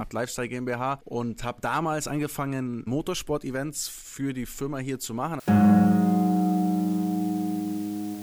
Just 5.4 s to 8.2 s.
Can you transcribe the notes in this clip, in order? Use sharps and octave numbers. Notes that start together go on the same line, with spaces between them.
G#2 F#3